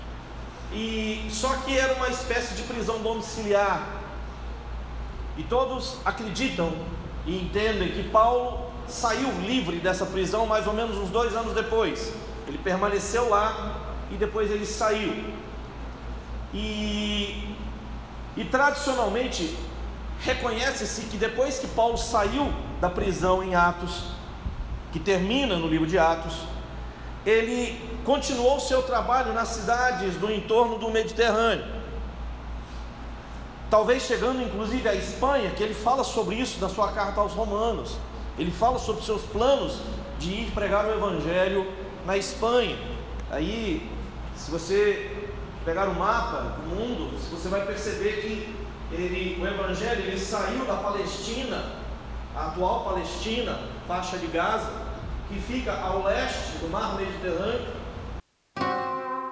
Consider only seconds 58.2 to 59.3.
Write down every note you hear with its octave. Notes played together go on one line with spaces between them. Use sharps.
C4 F#4 G4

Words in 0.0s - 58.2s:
E só que era uma espécie de prisão domiciliar. E todos acreditam e entendem que Paulo saiu livre dessa prisão mais ou menos uns dois anos depois. Ele permaneceu lá e depois ele saiu. E, e tradicionalmente reconhece-se que depois que Paulo saiu da prisão em Atos, que termina no livro de Atos, ele continuou seu trabalho nas cidades do entorno do Mediterrâneo. Talvez chegando inclusive à Espanha, que ele fala sobre isso na sua carta aos Romanos. Ele fala sobre seus planos de ir pregar o Evangelho na Espanha. Aí, se você pegar o mapa do mundo, você vai perceber que ele, o Evangelho ele saiu da Palestina, a atual Palestina, faixa de Gaza, que fica ao leste do mar Mediterrâneo,